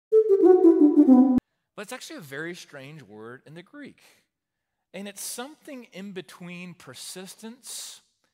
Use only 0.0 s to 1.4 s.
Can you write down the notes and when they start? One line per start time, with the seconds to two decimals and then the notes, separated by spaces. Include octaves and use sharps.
0.12 A4
0.29 G4
0.42 E4
0.46 F#4
0.63 E4
0.80 D4
0.97 D4
1.07 C4
1.13 B3